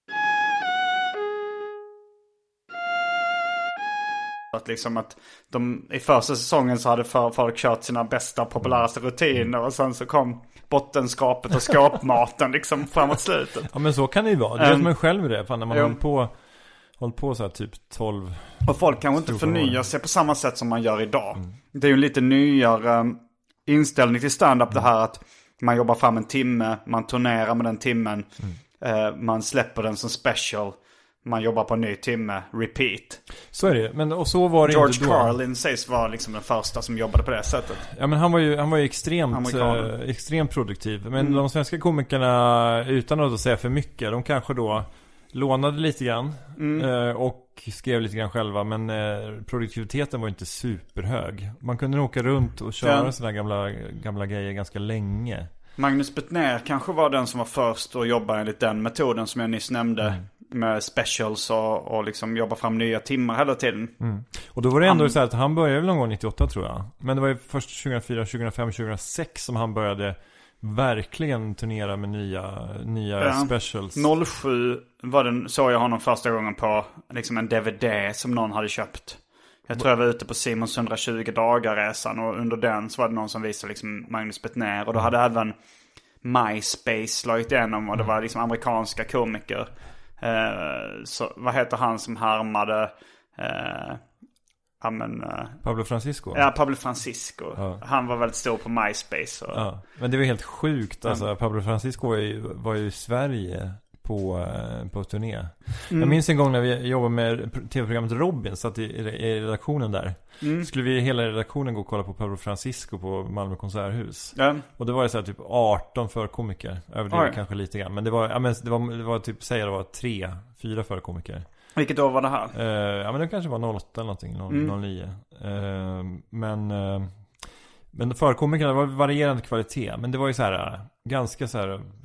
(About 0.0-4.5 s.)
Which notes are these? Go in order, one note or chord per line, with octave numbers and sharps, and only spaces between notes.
G#5
F#5
G#4
F5
G#5